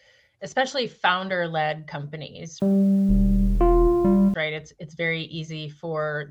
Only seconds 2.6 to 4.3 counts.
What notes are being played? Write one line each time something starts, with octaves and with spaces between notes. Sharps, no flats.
G3
E1
F4
G3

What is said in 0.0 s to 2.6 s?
especially founder-led companies,